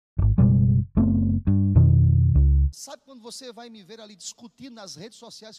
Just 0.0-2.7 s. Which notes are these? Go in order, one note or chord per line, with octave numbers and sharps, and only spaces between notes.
D1 G#1
F#1 B2 G3 G#3
F#1 A3 B3 C4
G2
F2 B2 D#3
C#2